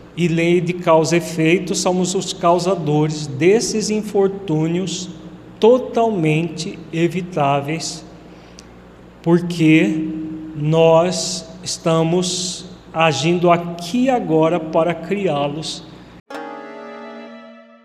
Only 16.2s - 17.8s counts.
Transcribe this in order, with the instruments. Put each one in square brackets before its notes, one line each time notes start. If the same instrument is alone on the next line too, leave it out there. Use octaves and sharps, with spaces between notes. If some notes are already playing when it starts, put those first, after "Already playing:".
[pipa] D#3 C#4 [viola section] A#3 D5 E5 [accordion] D4 G#4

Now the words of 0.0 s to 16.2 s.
E lei de causa e efeito, somos os causadores desses infortúnios totalmente evitáveis, porque nós estamos agindo aqui agora para criá-los.